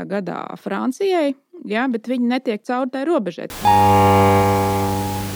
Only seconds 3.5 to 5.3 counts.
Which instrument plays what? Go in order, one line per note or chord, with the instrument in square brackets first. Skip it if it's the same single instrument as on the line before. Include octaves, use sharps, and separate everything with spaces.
[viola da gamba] G2 [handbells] G#5 A#5